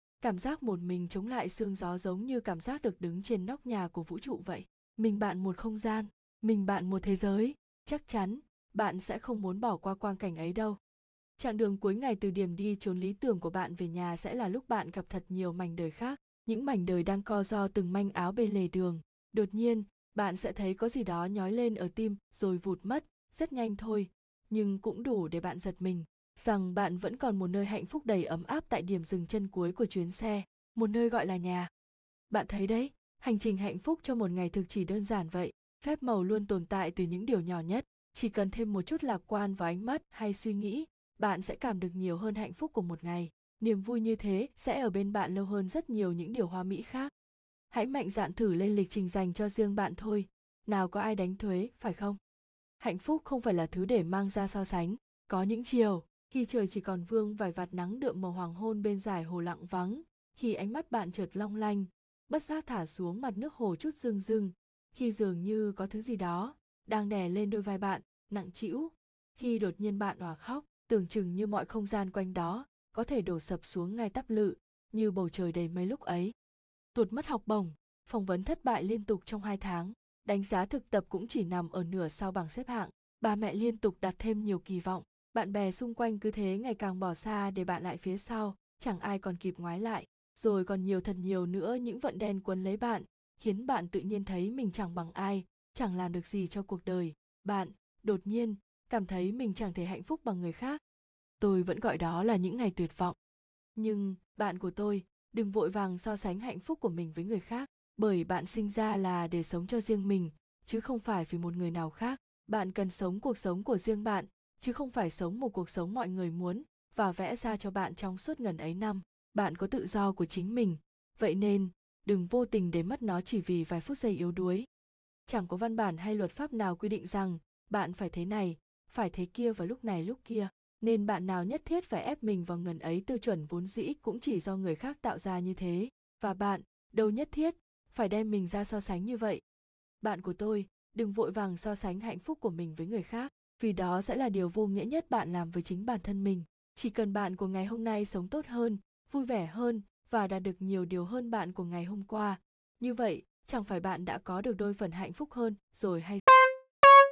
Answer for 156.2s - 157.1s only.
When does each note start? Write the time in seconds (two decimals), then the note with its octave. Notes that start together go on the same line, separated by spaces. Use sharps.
156.27 C5
156.83 C#5